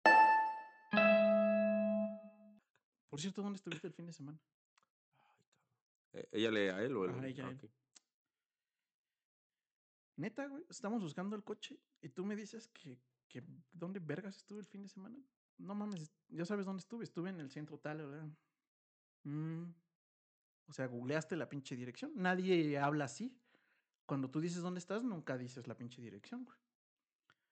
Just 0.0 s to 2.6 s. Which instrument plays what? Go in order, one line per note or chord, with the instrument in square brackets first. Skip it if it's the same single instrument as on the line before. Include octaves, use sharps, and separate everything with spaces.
[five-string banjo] A5
[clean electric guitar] G#3 E5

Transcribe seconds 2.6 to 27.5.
Por cierto, ¿dónde estuviste el fin de semana? Eh, ¿Ella le a él o él? Ajá, ella Ah, él. Neta, güey, estamos buscando el coche y tú me dices que, que ¿dónde vergas estuve el fin de semana? No mames, ya sabes dónde estuve, estuve en el centro tal, ¿verdad? Mm. O sea, googleaste la pinche dirección. Nadie habla así. Cuando tú dices dónde estás, nunca dices la pinche dirección, güey.